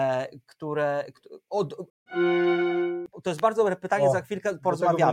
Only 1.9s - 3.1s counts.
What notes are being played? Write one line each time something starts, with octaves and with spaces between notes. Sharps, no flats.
F3 F4 F#5